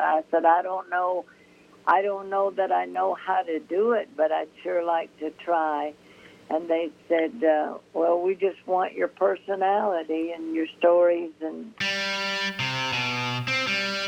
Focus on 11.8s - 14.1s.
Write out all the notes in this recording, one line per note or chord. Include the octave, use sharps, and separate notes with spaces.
G3
C3
B2
C4
G3